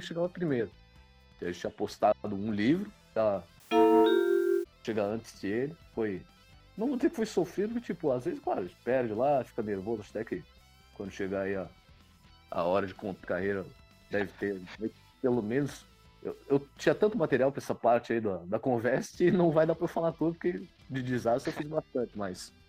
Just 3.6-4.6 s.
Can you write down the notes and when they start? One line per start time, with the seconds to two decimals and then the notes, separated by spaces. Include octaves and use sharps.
3.71 A#3 E4 A4 F5 A#5
4.04 F4 G4